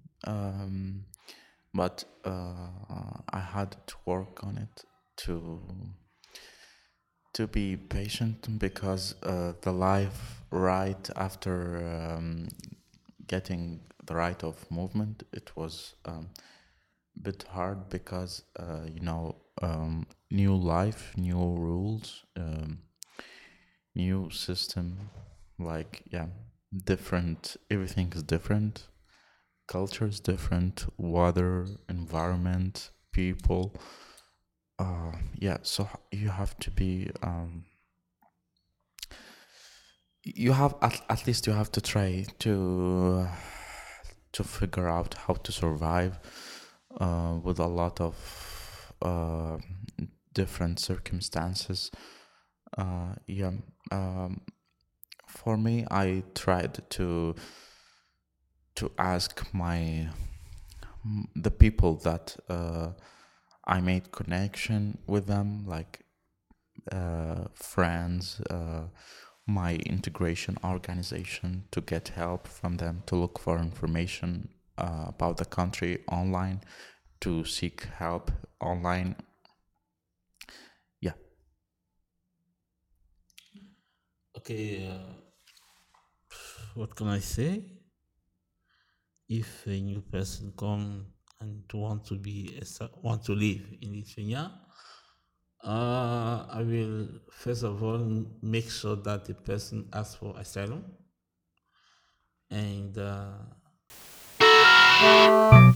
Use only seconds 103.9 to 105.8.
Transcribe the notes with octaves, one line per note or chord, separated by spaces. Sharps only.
E4 F#4 A4 A#5
F6
A3 G4
B2 F#3 D6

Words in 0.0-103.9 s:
um, but uh, I had to work on it to to be patient because uh, the life right after um, getting the right of movement, it was um, bit hard because uh, you know um, new life, new rules. Um, new system like yeah different everything is different culture is different water environment people uh yeah so you have to be um you have at, at least you have to try to to figure out how to survive uh, with a lot of uh, different circumstances. Uh, yeah um, for me i tried to to ask my the people that uh, i made connection with them like uh, friends uh, my integration organization to get help from them to look for information uh, about the country online to seek help online yeah Okay, uh, what can I say? If a new person come and want to be want to live in Lithuania, uh, I will first of all make sure that the person asks for asylum, and uh,